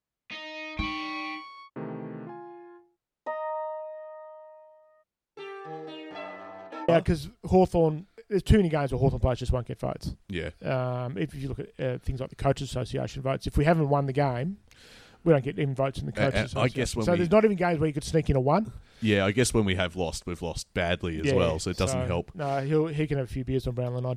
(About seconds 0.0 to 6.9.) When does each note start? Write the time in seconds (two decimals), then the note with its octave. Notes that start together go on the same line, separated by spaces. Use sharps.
0.32 D#4
0.79 D#4 G5 B5 C#6
1.76 C3 D#3 E3 A3
2.27 F4 G#5
3.26 D#5 A#5
5.37 G4 A4
5.65 D#3
5.87 D#4
6.11 F#2 A2 E5
6.72 B3 D#4 A4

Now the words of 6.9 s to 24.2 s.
Yeah, because Hawthorn there's too many games where Hawthorn players just won't get votes. Yeah. Um, if you look at uh, things like the Coaches Association votes, if we haven't won the game, we don't get even votes in the Coaches uh, I guess when so we- there's not even games where you could sneak in a one. Yeah, I guess when we have lost, we've lost badly as Yeah, well, so it doesn't so, help. No, he'll he can have a few beers on Brownlow night.